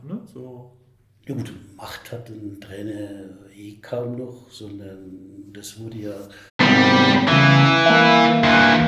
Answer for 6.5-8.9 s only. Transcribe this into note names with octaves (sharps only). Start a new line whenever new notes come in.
G#2 C3 G3 B3
E2 C#3 E3
A#3 E5
D2 E3